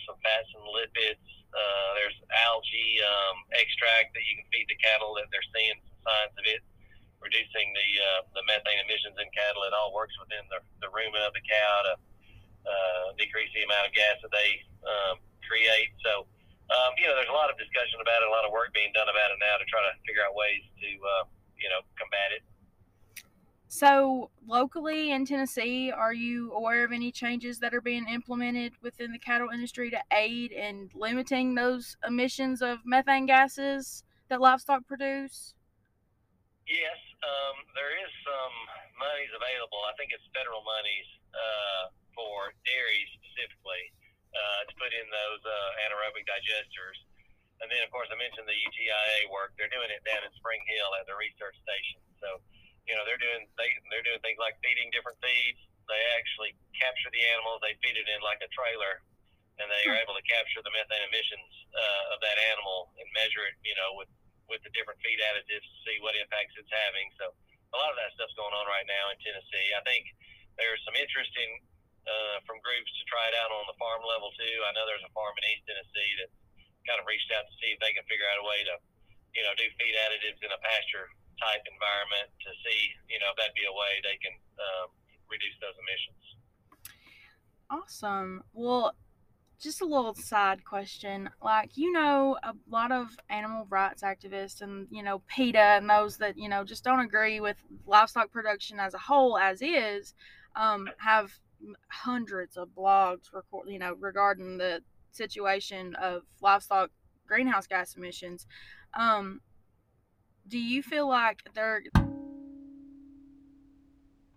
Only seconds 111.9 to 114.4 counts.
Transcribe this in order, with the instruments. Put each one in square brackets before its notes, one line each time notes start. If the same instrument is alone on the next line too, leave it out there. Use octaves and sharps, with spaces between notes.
[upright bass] C#4 D#4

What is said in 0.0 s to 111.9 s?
some fats and lipids. Uh, there's algae um, extract that you can feed the cattle that they're seeing some signs of it reducing the uh, the methane emissions in cattle. It all works within the, the rumen of the cow to uh, decrease the amount of gas that they um, create. So, um, you know, there's a lot of discussion about it, a lot of work being done about it now to try to figure out ways to, uh, you know, combat it. So, locally in Tennessee, are you aware of any changes that are being implemented within the cattle industry to aid in limiting those emissions of methane gases that livestock produce? Yes, um, there is some monies available. I think it's federal monies uh, for dairies specifically uh, to put in those uh, anaerobic digesters. And then, of course, I mentioned the UTIA work. They're doing it down in Spring Hill at the research station. So you know, they're doing they they're doing things like feeding different feeds. They actually capture the animals, they feed it in like a trailer, and they are able to capture the methane emissions uh, of that animal and measure it, you know, with with the different feed additives to see what impacts it's having. So a lot of that stuff's going on right now in Tennessee. I think there's some interest in uh, from groups to try it out on the farm level too. I know there's a farm in East Tennessee that kind of reached out to see if they can figure out a way to, you know, do feed additives in a pasture type environment to see, you know, if that'd be a way they can um, reduce those emissions. Awesome. Well, just a little side question. Like, you know, a lot of animal rights activists and, you know, PETA and those that, you know, just don't agree with livestock production as a whole as is, um, have hundreds of blogs record, you know, regarding the situation of livestock greenhouse gas emissions. Um, do you feel like they're